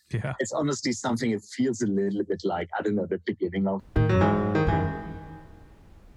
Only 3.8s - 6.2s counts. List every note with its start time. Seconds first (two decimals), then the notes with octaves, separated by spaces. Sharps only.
3.96 A2 D#3
4.09 F#2 F#3
4.21 G#2 E3
4.55 D#3
4.67 G#2 E3
4.72 F#2 D#3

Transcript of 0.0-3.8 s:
Yeah. It's honestly something it feels a little bit like, I don't know, the beginning of